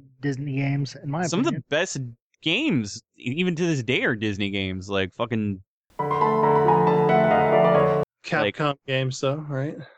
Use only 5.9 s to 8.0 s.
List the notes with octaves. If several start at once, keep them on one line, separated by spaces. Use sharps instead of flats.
D3 B5
C6
A3 A5 B5
D3 A#5
B5
F3 G#5 A#5
D3 A5 B5
A3 E5 F#5
F#5
D3 D#5 F5
F3 D5 E5
D5
D3 C#5 D#5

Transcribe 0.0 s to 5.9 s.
Disney games, in my opinion. some of the best games, even to this day, are Disney games. Like fucking